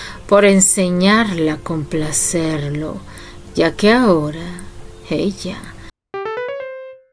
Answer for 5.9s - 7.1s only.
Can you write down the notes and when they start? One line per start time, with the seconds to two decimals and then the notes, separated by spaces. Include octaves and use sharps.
6.14 G4
6.25 A4
6.37 B4
6.48 C#5
6.60 C5